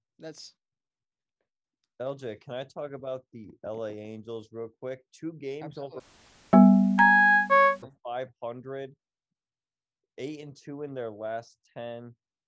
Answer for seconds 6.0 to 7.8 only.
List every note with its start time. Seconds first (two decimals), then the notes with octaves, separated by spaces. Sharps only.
6.53 G3 B3
6.99 G#5 A#5
7.50 C#5